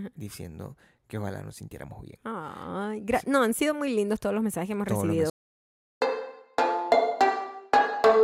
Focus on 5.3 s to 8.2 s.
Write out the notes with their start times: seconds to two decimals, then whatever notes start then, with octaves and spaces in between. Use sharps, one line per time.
6.02 C5
6.58 F3
6.92 F5
7.21 G4
7.73 G#4
8.04 A3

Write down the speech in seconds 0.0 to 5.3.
diciendo que ojalá nos sintiéramos bien. No, han sido muy lindos todos los mensajes que hemos Todos recibido.